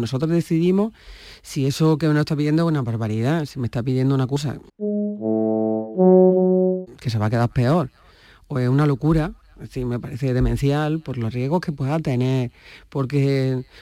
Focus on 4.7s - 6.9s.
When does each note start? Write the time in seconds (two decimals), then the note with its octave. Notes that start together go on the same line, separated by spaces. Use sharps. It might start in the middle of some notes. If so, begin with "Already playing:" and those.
4.80 G#3
5.20 A2
5.97 F#3
6.33 F#3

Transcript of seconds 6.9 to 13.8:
que se va a quedar peor o es una locura, es me parece demencial por los riesgos que pueda tener, porque,